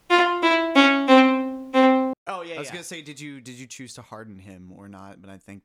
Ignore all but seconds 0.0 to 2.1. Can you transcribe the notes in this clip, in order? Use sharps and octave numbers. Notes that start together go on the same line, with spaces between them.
F4
E4
C#4
C4
C4